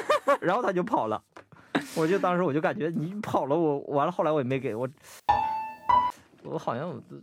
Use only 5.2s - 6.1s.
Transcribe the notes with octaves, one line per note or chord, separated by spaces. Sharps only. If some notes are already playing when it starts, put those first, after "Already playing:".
A5
B5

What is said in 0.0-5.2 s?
然后他就跑了，我就当时我就感觉你跑了我完了，后来我也没给我。